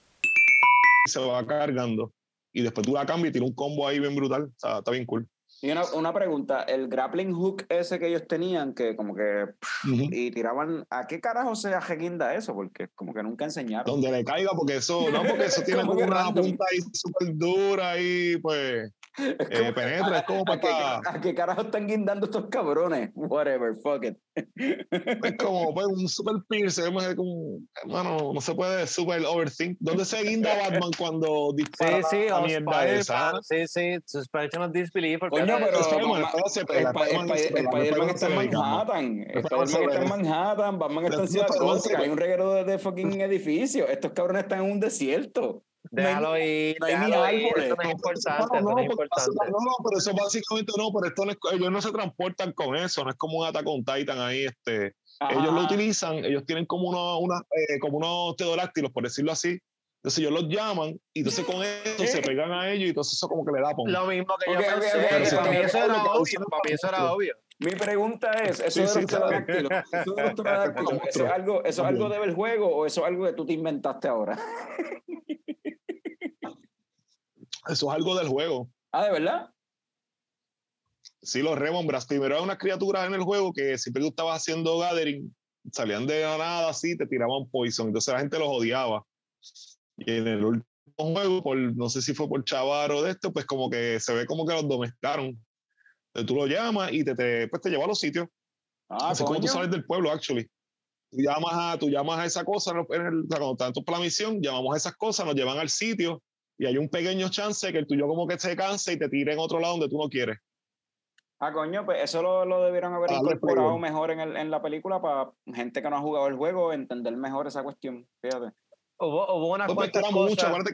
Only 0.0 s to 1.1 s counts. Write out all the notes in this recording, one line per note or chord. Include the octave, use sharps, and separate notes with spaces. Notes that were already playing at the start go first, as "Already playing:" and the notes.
E7
D7
C#7
B5
B6